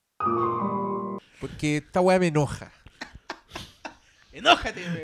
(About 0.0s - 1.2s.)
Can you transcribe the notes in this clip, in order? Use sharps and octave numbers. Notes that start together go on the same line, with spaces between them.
D#6
A#2 D6
C#6
C6
G3 B5